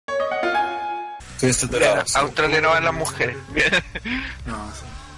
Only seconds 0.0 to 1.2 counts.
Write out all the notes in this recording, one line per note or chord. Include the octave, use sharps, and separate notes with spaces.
C#5
D#5
F#5
F4
G#5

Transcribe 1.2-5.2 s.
Sí, saturado, sí. Australia no van las mujeres. No, sí,